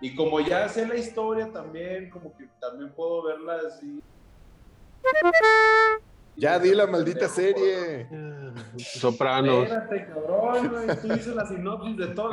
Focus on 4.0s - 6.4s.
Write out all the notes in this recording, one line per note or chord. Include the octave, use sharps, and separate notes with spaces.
C5
D#5
F4
E5
A4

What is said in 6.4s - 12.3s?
Ya di la maldita serie. Sopranos. Espérate, cabrón, Tú dices la sinopsis de todo.